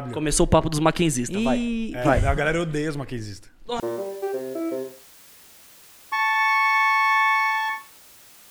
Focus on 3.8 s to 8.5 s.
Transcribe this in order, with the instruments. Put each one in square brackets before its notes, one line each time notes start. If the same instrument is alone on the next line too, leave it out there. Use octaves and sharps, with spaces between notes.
[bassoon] A#2
G3
G4
C3
E4
C3
[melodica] A5 C#6